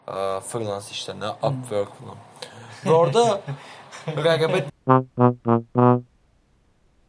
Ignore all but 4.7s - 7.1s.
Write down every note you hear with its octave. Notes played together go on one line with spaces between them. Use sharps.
C3
B2
A#2
B2